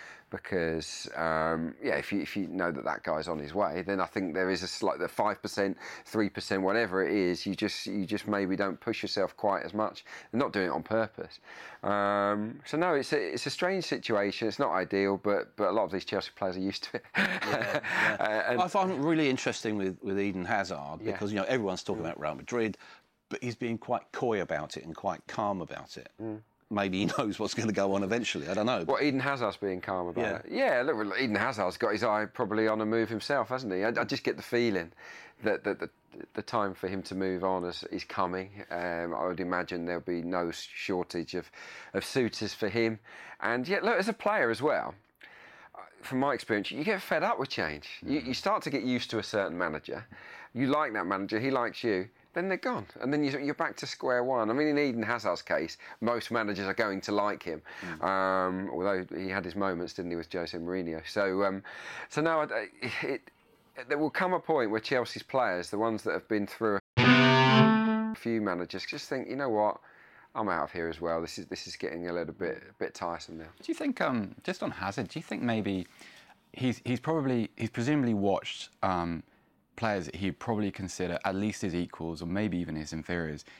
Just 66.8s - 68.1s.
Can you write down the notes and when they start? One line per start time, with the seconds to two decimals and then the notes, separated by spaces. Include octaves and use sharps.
66.98 B2
67.04 C3 B3
67.48 A3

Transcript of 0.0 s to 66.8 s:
because um, yeah, if you if you know that that guy's on his way, then I think there is a slight the five percent, three percent, whatever it is. You just you just maybe don't push yourself quite as much. They're not doing it on purpose. Um, so no, it's a, it's a strange situation. It's not ideal, but but a lot of these Chelsea players are used to it. yeah, yeah. uh, I find it really interesting with with Eden Hazard because yeah. you know everyone's talking about Real Madrid, but he's being quite coy about it and quite calm about it. Mm maybe he knows what's going to go on eventually. I don't know. Well, Eden Hazard's being calm about yeah. it. Yeah, look, Eden Hazard's got his eye probably on a move himself, hasn't he? I, I just get the feeling that, that the, the time for him to move on is, is coming. Um, I would imagine there'll be no shortage of, of suitors for him. And yet, look, as a player as well, uh, from my experience, you get fed up with change. Mm. You, you start to get used to a certain manager. You like that manager, he likes you then they're gone. And then you're back to square one. I mean, in Eden Hazard's case, most managers are going to like him, mm. um, although he had his moments, didn't he, with Jose Mourinho? So, um, so now it, it, there will come a point where Chelsea's players, the ones that have been through a